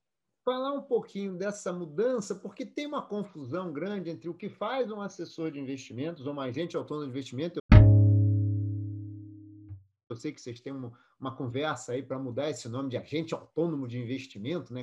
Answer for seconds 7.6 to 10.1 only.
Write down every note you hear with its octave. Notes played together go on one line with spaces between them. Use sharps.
G#2 C#4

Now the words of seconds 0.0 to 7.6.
falar um pouquinho dessa mudança, porque tem uma confusão grande entre o que faz um assessor de investimentos ou um agente autônomo de investimento.